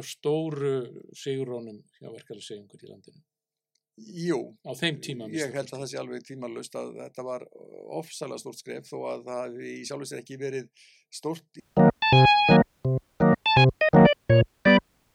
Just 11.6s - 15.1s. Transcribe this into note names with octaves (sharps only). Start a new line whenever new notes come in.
D#3 F#3 A#3
A5
C3 G#5
D#3 F#3 A#3
C3
D#3 F#3 A#3
A5
C3 G#5
D#5
D#3 F#3 A#3
D5
A#2 C#5
G3 B3 D5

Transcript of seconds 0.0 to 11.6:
af stóru sigurónum hjá verkefæli segjungur í landinu? Jú, Á þeim tíma ég held að það sé alveg tímalust að þetta var ofsalega stórt skref þó að það í sjálfur sér ekki verið stórt